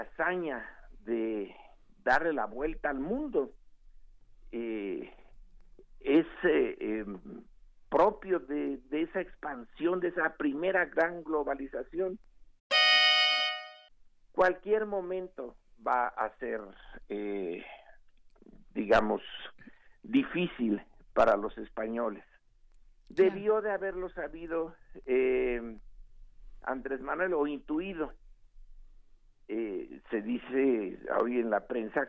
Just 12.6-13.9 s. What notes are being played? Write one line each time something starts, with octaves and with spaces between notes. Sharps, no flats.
D#5 F#5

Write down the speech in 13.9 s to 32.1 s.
Cualquier momento va a ser, eh, digamos, difícil para los españoles. Debió de haberlo sabido eh, Andrés Manuel o intuido. Eh, se dice hoy en la prensa